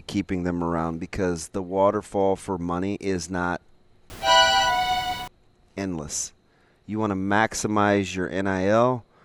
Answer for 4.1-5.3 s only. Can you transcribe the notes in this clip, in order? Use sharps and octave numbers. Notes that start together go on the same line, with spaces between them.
E5 G5 B5 F#6
F#5 B5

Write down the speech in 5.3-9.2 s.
endless. You want to maximize your NIL,